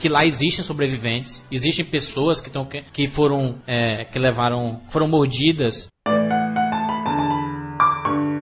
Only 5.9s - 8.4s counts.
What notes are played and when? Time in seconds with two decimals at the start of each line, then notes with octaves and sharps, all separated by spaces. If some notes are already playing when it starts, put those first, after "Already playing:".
6.06 A2 E3 D5
6.31 F#5
6.56 F#5
6.72 A5
6.89 B5
7.06 E2 D3 A5
7.19 A5
7.30 B5
7.80 D6
8.05 G2 D3 C#6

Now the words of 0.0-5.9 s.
Que lá existem sobreviventes, existem pessoas que estão que foram é, que levaram foram mordidas